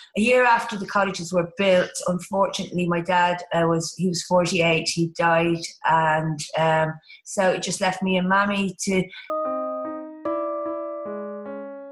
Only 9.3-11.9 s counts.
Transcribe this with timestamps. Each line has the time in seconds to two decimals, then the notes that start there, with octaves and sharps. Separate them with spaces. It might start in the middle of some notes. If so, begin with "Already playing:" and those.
Already playing: D#4 D#5 D#6
9.45 C4
9.85 D#4
10.25 E4 D5 D6
10.66 E4
11.05 G#3
11.46 C#4